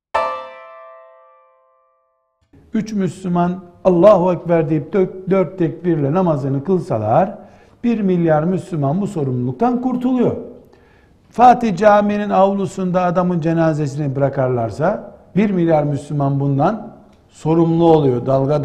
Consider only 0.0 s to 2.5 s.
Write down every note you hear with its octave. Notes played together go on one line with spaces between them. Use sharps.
C5 D5 E5 A5 A#5 D6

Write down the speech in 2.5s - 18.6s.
üç Müslüman Allahu Ekber deyip dört, dört tekbirle namazını kılsalar bir milyar Müslüman bu sorumluluktan kurtuluyor. Fatih Camii'nin avlusunda adamın cenazesini bırakarlarsa bir milyar Müslüman bundan sorumlu oluyor. Dalga